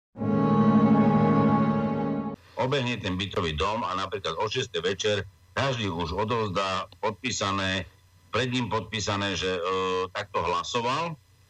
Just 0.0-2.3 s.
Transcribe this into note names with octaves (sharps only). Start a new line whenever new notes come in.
D#2 A#2 G#3 A3 C#4